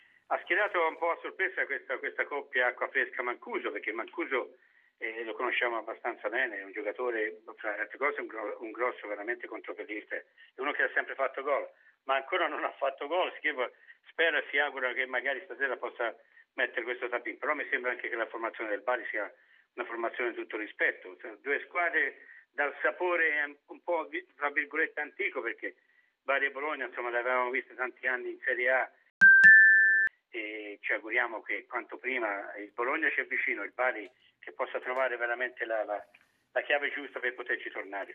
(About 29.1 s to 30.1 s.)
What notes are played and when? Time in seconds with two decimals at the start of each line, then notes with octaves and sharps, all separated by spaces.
29.21 G6
29.44 A6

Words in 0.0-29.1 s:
ha schierato un po' a sorpresa questa, questa coppia acqua fresca Mancuso, perché Mancuso eh, lo conosciamo abbastanza bene, è un giocatore, fra le altre cose, un, gro- un grosso veramente contropiedista, è uno che ha sempre fatto gol, ma ancora non ha fatto gol, spero e si augura che magari stasera possa mettere questo tapin, però mi sembra anche che la formazione del Bari sia una formazione di tutto rispetto, due squadre dal sapore un po' tra virgolette antico perché Bari e Bologna insomma le avevamo viste tanti anni in Serie A